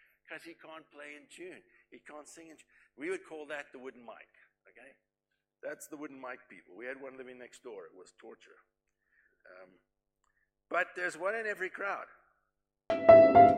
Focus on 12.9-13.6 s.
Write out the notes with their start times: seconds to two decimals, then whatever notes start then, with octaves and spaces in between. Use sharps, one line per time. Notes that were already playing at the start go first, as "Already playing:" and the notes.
Already playing: E5
13.09 E5
13.35 F5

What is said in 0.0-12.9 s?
Because he can't play in tune. He can't sing in tune. We would call that the wooden mic, okay? That's the wooden mic people. We had one living next door. It was torture. Um, but there's one in every crowd.